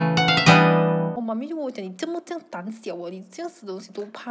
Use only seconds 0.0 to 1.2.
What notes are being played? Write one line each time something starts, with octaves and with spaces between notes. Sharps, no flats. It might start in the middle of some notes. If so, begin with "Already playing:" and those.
Already playing: C#3 E3 A3
F#5
F5
E5
E3 G3 B3 D4 D#5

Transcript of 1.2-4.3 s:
我妈咪就跟我讲，你这么这样胆小啊，你这样死东西都怕。